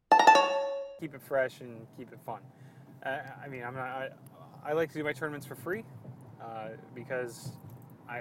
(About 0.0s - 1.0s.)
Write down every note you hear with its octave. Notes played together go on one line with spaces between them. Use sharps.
A5
A#5
A5
C#5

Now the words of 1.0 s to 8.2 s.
keep it fresh and keep it fun. Uh, I mean, I'm not, I, I, like to do my tournaments for free uh, because I,